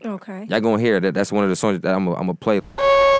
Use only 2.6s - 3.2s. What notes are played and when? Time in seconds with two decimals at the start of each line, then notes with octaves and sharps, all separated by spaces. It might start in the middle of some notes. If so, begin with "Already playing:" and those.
2.80 C#5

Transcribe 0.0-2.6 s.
Okay. y'all gonna hear that. That's one of the songs that I'm gonna play.